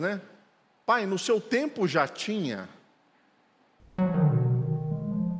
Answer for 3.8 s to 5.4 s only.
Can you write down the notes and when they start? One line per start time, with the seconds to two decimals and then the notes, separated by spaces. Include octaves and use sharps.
3.98 F#3
4.07 F3
4.14 D#3
4.22 D3
4.30 B2
4.61 D#3
4.91 G#3
5.11 F3